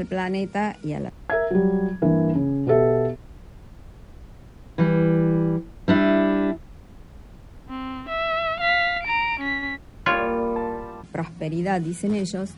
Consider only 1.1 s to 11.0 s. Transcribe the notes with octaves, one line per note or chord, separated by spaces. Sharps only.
A#4 E5 G#6
F#3 G3
G2 E3 A#3
C#3
B2 B3 G4 A4 E5
E3 G3
G3 D4 E4
C4
E5
F5 B6
A#5 D7
C#4 B6
A#2 G3 F4 C#5
A5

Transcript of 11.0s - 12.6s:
prosperidad, dicen ellos.